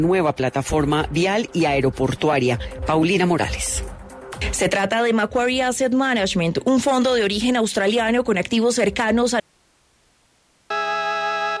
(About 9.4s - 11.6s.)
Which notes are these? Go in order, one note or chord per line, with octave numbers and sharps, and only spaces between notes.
G#4 E5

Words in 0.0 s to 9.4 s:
nueva plataforma vial y aeroportuaria. Paulina Morales. Se trata de Macquarie Asset Management, un fondo de origen australiano con activos cercanos a